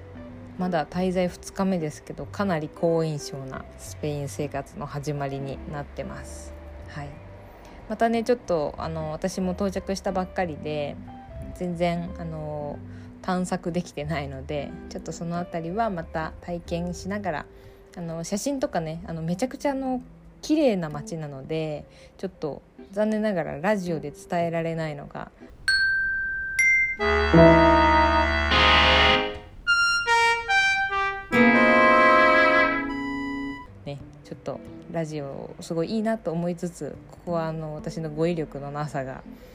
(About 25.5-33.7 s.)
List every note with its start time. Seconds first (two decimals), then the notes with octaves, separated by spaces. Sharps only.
25.68 G6
26.59 C7
27.00 D2 G#4 E5
27.33 E3 D#4 E4
28.51 G#2 C4 G#4
29.68 F6
30.07 A#4
30.49 G5
30.91 G4
31.32 C#3 A#3 B3 E4
31.54 F4 C5 D#5
32.89 B5